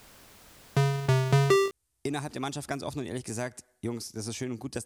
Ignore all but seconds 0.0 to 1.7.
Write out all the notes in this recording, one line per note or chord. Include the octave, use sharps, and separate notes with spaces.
C#3
C3
C#3
G4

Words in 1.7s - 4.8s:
innerhalb der Mannschaft ganz offen und ehrlich gesagt, Jungs, das ist schön und gut, dass